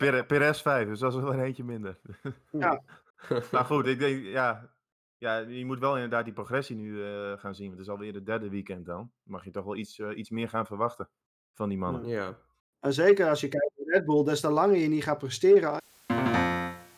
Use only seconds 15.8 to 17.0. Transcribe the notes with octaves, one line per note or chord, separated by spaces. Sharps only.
A#2
C3
A#2
F2